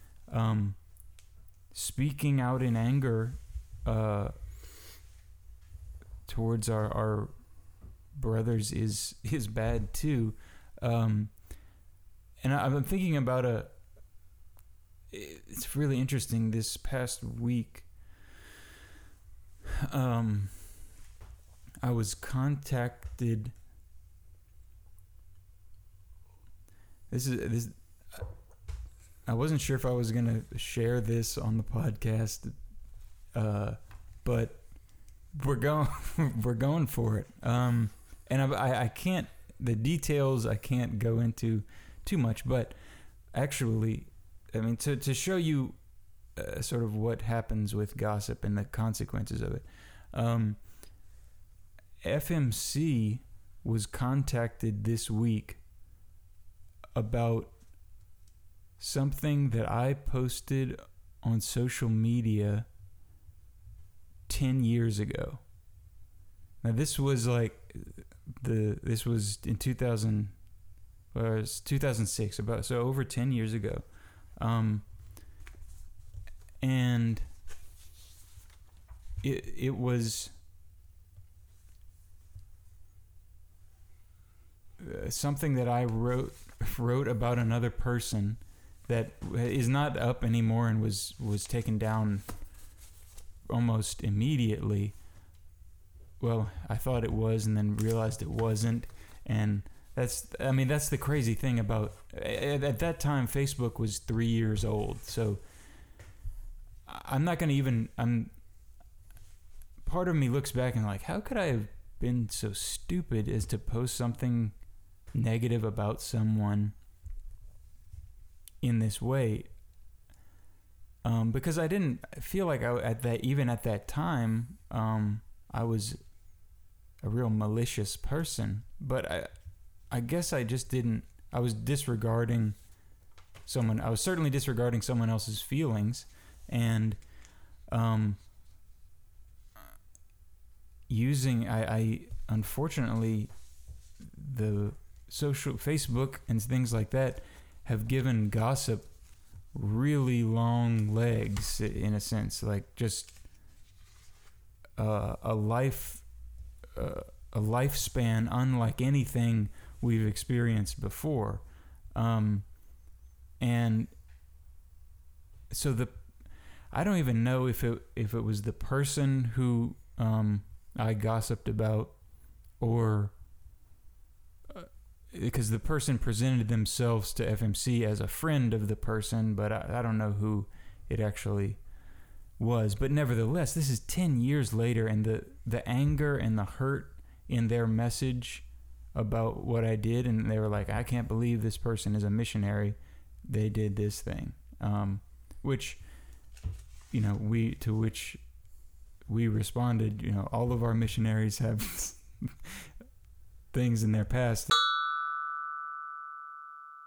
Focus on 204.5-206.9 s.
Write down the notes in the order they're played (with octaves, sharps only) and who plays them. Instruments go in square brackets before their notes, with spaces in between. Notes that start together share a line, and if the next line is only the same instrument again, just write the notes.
[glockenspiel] D6 E6 F#6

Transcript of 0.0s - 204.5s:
um, speaking out in anger uh, towards our, our brothers is is bad too um, and I- i'm thinking about a it's really interesting this past week um i was contacted this is this i wasn't sure if i was gonna share this on the podcast uh but we're going we're going for it. Um and I, I i can't the details I can't go into too much, but actually, I mean to to show you uh, sort of what happens with gossip and the consequences of it. Um, FMC was contacted this week about something that I posted on social media 10 years ago. Now this was like the this was in 2000 well, was 2006 about so over 10 years ago. Um, and it it was uh, something that I wrote wrote about another person that is not up anymore and was was taken down almost immediately. Well, I thought it was and then realized it wasn't and that's I mean that's the crazy thing about at, at that time Facebook was 3 years old. So I'm not going to even I'm part of me looks back and like how could I have been so stupid as to post something negative about someone in this way um, because I didn't feel like I at that even at that time um, I was a real malicious person but I I guess I just didn't I was disregarding someone I was certainly disregarding someone else's feelings and um, using I, I unfortunately the social Facebook and things like that have given gossip really long legs in a sense like just uh, a life uh, a lifespan unlike anything we've experienced before. Um, and so the I don't even know if it if it was the person who um, I gossiped about or because the person presented themselves to FMC as a friend of the person, but I, I, don't know who it actually was. But nevertheless, this is 10 years later, and the, the anger and the hurt in their message about what I did, and they were like, I can't believe this person is a missionary. They did this thing. Um, which, you know, we, to which we responded, you know, all of our missionaries have things in their past.